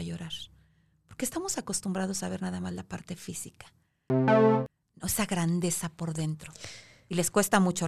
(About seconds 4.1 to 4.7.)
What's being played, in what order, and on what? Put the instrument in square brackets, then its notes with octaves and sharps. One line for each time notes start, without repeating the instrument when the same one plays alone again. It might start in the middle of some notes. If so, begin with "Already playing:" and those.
Already playing: [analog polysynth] C3
A3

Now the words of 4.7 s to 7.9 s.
esa grandeza por dentro. Y les cuesta mucho